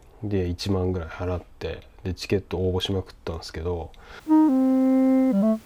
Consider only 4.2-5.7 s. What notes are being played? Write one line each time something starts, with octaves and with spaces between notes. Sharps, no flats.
D#4
C4
G3
A3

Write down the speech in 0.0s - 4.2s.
で1万ぐらい払ってでチケット応募しまくったんですけど、